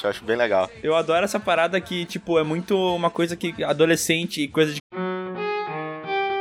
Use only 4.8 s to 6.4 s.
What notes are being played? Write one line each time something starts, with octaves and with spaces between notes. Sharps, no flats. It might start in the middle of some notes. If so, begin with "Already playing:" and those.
F#3
G#4
D#3
G4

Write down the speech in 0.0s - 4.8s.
Eu acho bem legal. Eu adoro essa parada que, tipo, é muito uma coisa que adolescente e coisa de